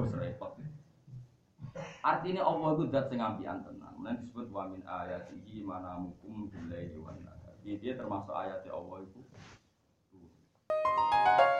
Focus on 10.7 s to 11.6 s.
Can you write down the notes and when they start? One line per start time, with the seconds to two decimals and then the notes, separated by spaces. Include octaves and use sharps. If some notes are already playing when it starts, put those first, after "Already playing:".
Already playing: D#5
10.85 C6
10.97 A#5
11.12 G#5
11.26 F#5
11.38 C#5 F5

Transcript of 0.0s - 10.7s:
repot. Artinya Allah itu dat sing ampian tenan. Mulane disebut wa min ayatihi manamukum billaili wan nahar. Dia, termasuk ayatnya Allah itu.